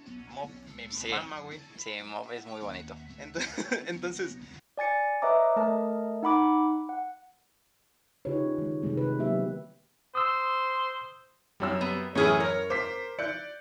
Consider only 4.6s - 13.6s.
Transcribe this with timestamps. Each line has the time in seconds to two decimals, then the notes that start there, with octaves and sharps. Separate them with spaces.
4.78 D5 G#5 A6 C#7
5.22 B4 C#5 D#5 E5 A#5 D6
5.56 A3 A#4 D#5 A5
6.23 D#4 F#5 B5 D6
6.89 F#5
8.25 C#3 D#4 F4 G4 B4 C#5
8.46 C#4
8.58 D#3 G#3
8.82 C3 D#3 G3 G#3 C4
8.97 B4
9.19 F#3 A#3 B3 G4 E5
10.15 C5 D#6 E6
11.60 F#2 G3 G4 C#5 E6
11.81 B3
12.15 F#2 A2 E3 C#4 E4 G#4 C#5 F6
12.40 A#4 C#5
12.70 C5 D6 B6
13.19 D5 F#6 G6 C#7